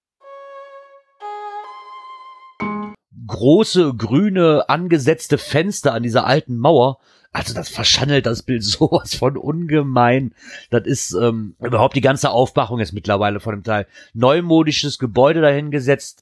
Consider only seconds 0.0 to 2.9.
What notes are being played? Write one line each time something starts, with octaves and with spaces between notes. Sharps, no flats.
C#5
G#4
C6
G#3 C6 C#7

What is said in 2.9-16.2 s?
große grüne angesetzte Fenster an dieser alten Mauer. Also das verschandelt das Bild sowas von ungemein. Das ist ähm, überhaupt die ganze Aufmachung ist mittlerweile von dem Teil neumodisches Gebäude dahingesetzt